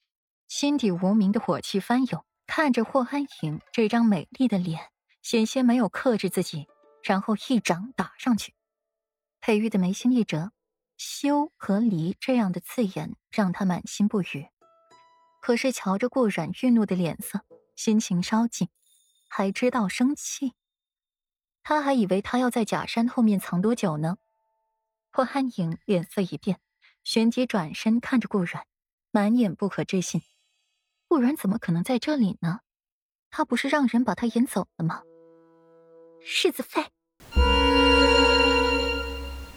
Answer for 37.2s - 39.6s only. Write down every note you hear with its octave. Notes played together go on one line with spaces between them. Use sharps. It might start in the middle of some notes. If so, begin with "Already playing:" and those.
C2 C#4 A#4 B4 F6